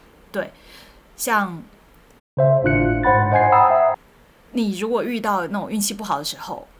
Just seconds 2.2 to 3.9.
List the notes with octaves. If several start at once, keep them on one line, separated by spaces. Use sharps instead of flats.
C#3 C5 E5
G#1 A2 D4 F4 F#6 C#7
G#2 C5 F#5 B5 A6
C5 D#5 F#5 G#5 G#6 C7
F#5 G5 A#5 B5 D#6 E6
E5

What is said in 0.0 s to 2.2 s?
对，像